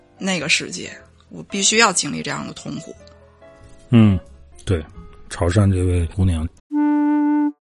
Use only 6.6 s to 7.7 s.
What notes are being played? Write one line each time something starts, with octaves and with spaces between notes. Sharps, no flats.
D4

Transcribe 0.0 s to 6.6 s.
那个世界，我必须要经历这样的痛苦。嗯，对，潮汕这位姑娘，